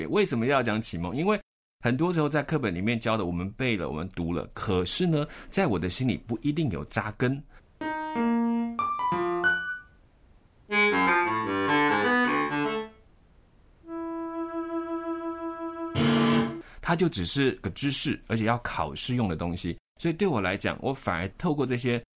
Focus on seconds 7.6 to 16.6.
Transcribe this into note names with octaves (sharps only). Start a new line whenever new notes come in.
D#4
A#3
D6
B5
F3
F#6
G#3
F#2
F3
A2
G2
D3
G#2
B3
D2
D3
A3
E4
D3 A#3